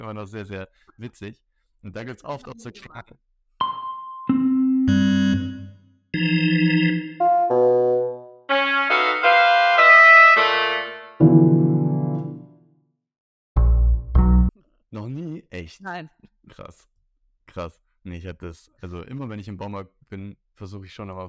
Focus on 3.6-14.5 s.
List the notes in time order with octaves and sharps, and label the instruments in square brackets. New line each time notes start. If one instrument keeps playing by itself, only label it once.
[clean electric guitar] C6
C4
[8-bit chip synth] G2 G3
[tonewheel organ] E3 F3 D#4
[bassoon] F4
B2
[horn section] C#4
D#4 F#4 A4 B4 E5 F5
G4 B4 C5 F5
D#5 E5
A#2 A3
[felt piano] B2 D3 E3 F3
[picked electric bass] A#1
B1 F#3